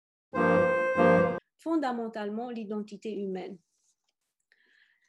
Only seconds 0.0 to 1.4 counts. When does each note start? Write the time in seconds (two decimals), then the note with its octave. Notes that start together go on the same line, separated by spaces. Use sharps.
0.34 G2 F3 A#3 C5
0.96 G2 F3 A#3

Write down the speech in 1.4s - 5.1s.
fondamentalement l'identité humaine.